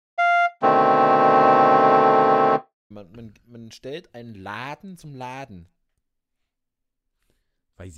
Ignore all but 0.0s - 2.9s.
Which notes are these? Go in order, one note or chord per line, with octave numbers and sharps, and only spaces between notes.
F5
B2 D3 D#3 A3 C4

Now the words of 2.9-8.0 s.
Man, man, man stellt einen Laden zum Laden. Weiß